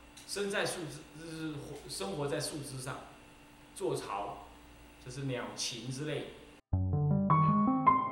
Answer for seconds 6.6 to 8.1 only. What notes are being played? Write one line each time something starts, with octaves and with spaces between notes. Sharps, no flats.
F#2
D3
G3
D#3 C#6
G#3
C4
C6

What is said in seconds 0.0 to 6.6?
生在树枝，就是活生活在树枝上，做巢，这是鸟禽之类。